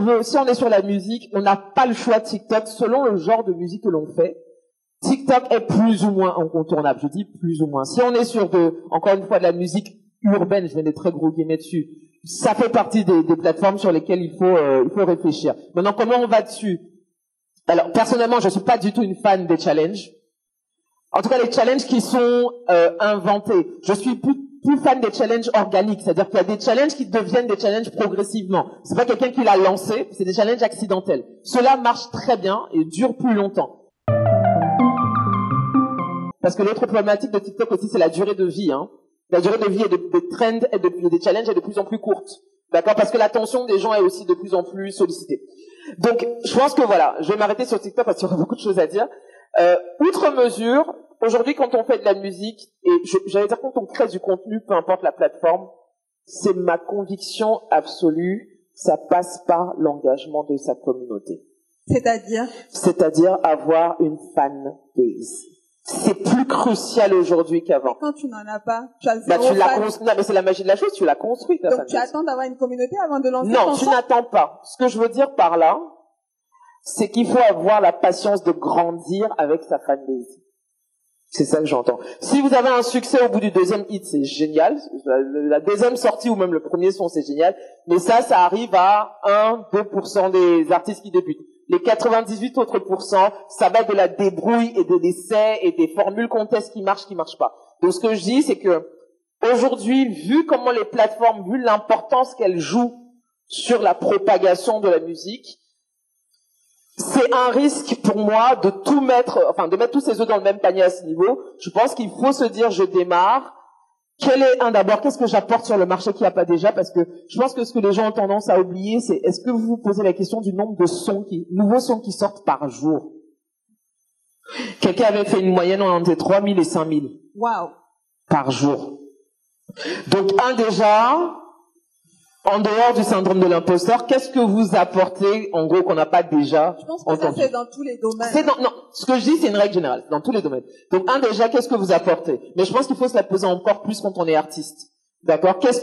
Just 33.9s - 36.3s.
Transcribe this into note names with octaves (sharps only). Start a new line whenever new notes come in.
A2 D5
E5
G3
F5
E3
G5
B3 C6
D6
A2
D6
G3
C6
C3 D6
C4 D6
F3 C6